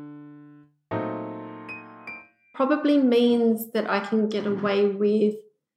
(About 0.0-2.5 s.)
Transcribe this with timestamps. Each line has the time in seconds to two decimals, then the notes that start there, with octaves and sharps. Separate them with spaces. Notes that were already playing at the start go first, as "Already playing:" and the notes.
Already playing: D3
0.91 A#2 F#3 A3 C4 D#4
1.69 D#7
2.07 D7